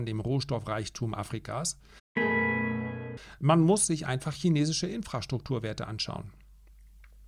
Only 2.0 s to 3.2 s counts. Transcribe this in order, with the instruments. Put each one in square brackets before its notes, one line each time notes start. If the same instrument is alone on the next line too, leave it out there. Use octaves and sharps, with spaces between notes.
[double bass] F#2 B2 [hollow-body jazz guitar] A3 G#4 [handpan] B3 A#4 [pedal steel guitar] G#5 B5